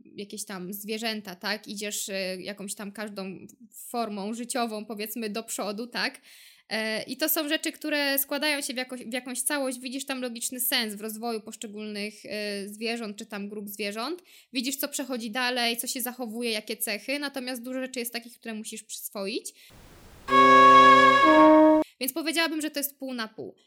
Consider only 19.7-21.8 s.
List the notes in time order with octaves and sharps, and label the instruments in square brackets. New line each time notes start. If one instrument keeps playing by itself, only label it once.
[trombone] C3 [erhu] C#5
[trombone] D#4